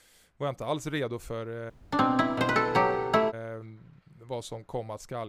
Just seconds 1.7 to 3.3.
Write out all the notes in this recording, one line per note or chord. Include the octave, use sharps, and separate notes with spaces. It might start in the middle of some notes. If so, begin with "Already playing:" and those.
D4
B2 C4
E4
B2 C5
B4
A4
F#3 G4
A3 E4